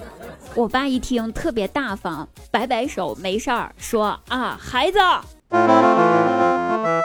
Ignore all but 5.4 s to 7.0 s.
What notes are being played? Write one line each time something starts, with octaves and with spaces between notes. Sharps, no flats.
A2 F4
C4 E4
A3 F4
E3 F4
A2
C4
F2
F2
A3
E3 E5